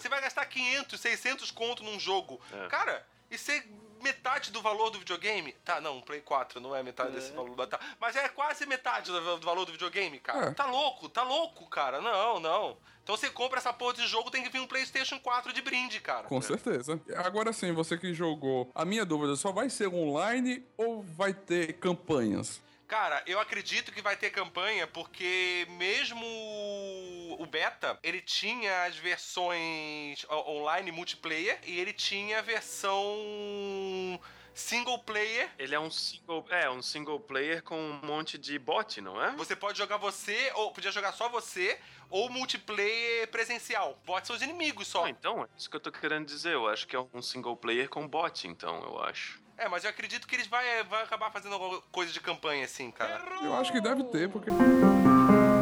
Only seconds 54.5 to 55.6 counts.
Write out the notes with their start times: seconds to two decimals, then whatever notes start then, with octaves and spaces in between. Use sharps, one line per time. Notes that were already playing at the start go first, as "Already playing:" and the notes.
Already playing: G3 F4
54.60 C4
54.82 G3
55.05 C3
55.29 G#3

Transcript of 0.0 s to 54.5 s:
Você vai gastar 500, 600 conto num jogo. É. Cara, e ser metade do valor do videogame? Tá, não, Play 4 não é metade desse valor. Tá, mas é quase metade do, do valor do videogame, cara. É. Tá louco, tá louco, cara. Não, não. Então você compra essa porra de jogo, tem que vir um PlayStation 4 de brinde, cara. Com certeza. Agora sim, você que jogou, a minha dúvida só vai ser online ou vai ter campanhas? Cara, eu acredito que vai ter campanha porque mesmo o beta, ele tinha as versões online multiplayer e ele tinha a versão single player. Ele é um single, é, um single player com um monte de bot, não é? Você pode jogar você, ou podia jogar só você, ou multiplayer presencial. Bots são os inimigos só. Ah, então, é isso que eu tô querendo dizer. Eu acho que é um single player com bot, então, eu acho. É, mas eu acredito que eles vai, vai acabar fazendo alguma coisa de campanha assim, cara. Eu acho que deve ter, porque.